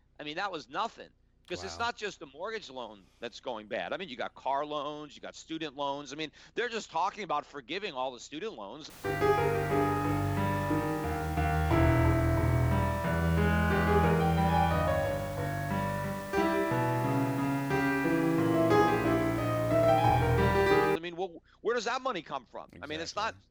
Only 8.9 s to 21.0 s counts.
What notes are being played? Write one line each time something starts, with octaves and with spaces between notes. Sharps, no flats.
G1 G4
G#4
G1 A#4
G4
G2 G#4
G1
G3
D#3
D#2
D#2
E1 E4
E1
E1
G3
E2
G#3
E2 G4
G#4
E2 A#4
G5
G3 G5
G#5
G5
G1 D#5
C#5
G1
G1
G3
G3
G4
G3 E4
B2
C#3
C#3
C#3 G4
E3
A#2
E5
A#1 G#4
G4
A#1 E4
A#1 D#5
D#3 E5
E5
G5
G#5
E1 G5
A#4
G3 G4
G4
G4
D#3 G#4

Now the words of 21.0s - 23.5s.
I mean, well, where does that money come from? Exactly. I mean, it's not